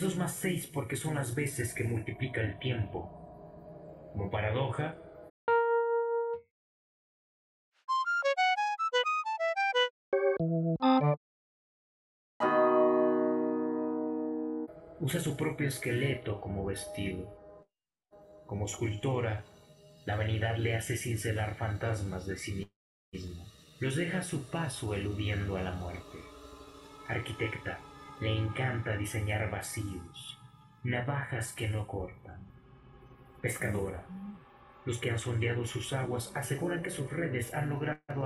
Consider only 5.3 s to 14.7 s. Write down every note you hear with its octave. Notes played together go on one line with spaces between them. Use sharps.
A#4
C6
F6
C#5
F#5
G#5
E6
B4
D#6
A5
E5
G5
B4
G4 C#5
E3
C4 A5 D#6
D3 D5
B2 D#3 D#5 B5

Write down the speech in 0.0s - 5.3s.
dos más seis porque son las veces que multiplica el tiempo. Como paradoja,